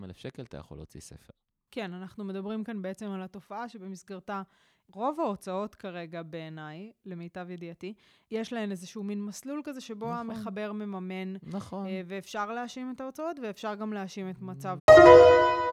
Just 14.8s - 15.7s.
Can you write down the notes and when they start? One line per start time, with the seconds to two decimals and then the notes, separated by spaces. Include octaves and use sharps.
14.88 D#5
14.97 F4
15.06 B4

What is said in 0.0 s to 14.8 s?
אלף שקל, אתה יכול להוציא ספר. כן, אנחנו מדברים כאן בעצם על התופעה שבמסגרתה רוב ההוצאות כרגע, בעיניי, למיטב ידיעתי, יש להן איזשהו מין מסלול כזה שבו נכון. המחבר מממן. נכון. אה, ואפשר להאשים את ההוצאות, ואפשר גם להאשים את מצב